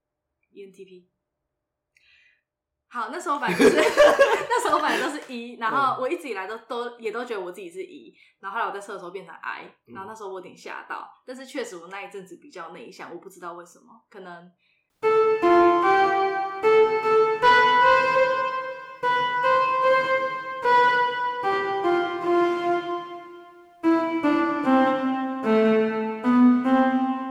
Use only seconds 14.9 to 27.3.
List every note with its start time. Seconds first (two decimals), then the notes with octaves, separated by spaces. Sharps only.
15.03 A4
15.43 F4
15.83 G4
16.63 A4
17.04 A4
17.43 B4
17.83 C5
19.04 B4
19.44 C5
19.84 C5
20.64 B4
21.44 G4
21.84 F4
22.24 F4
23.84 E4
24.24 D4
24.64 C4
25.44 A3
26.24 B3
26.65 C4